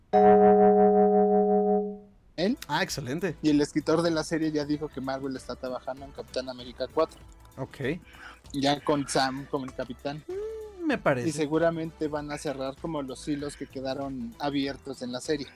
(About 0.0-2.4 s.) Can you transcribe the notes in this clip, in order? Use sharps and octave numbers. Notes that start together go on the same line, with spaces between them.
G3 G#4 D#5 F#5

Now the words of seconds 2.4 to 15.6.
él. Ah, excelente. Y el escritor de la serie ya dijo que Marvel está trabajando en Capitán América 4. Ok. Ya con Sam como el capitán. Me Y parece. seguramente van a cerrar como los hilos que quedaron abiertos en la serie.